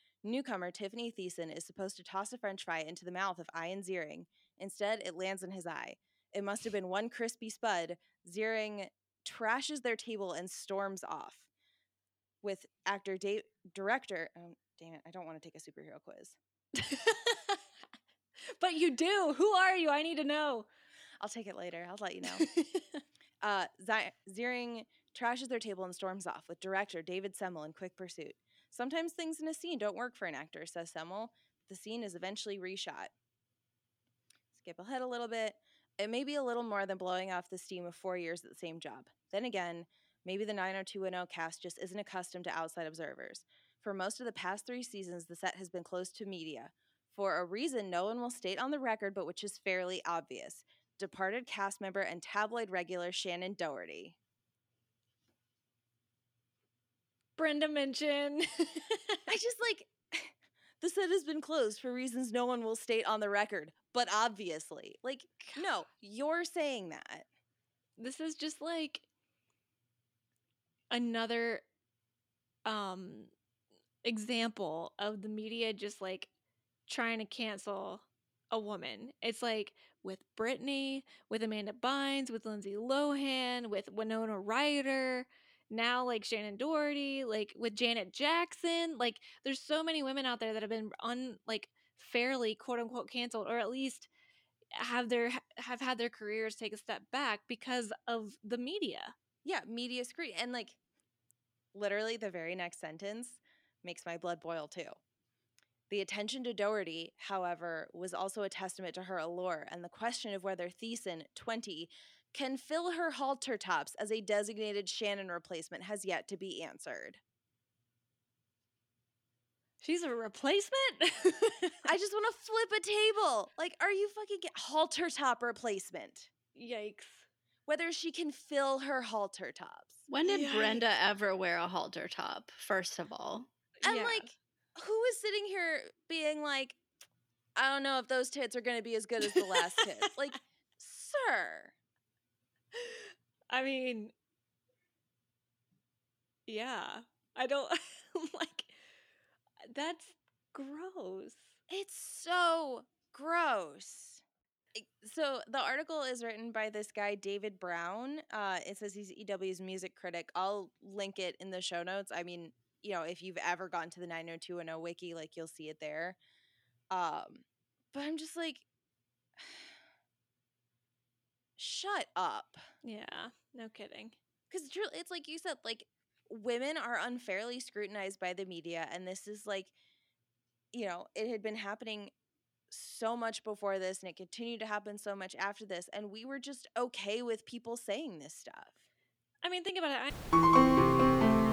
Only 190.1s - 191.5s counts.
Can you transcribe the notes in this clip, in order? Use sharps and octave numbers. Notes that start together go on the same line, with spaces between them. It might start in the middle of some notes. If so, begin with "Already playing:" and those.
E3 C#6
C6
C4 C#6
C3
C4
A3